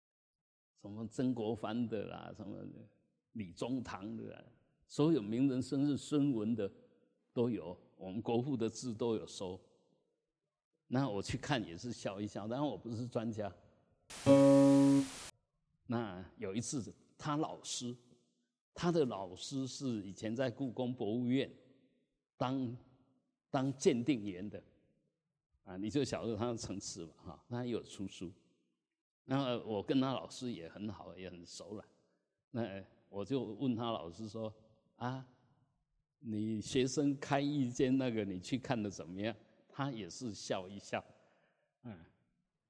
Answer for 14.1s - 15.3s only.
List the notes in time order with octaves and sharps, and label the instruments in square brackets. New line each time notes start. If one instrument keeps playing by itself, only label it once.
[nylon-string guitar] C#3 C#4